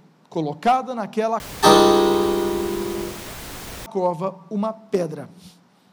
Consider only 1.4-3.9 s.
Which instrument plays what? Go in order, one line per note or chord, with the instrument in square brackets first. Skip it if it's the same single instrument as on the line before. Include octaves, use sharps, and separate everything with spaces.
[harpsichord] C#2 G3 G#3 D#4 G4 A5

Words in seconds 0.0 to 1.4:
colocada naquela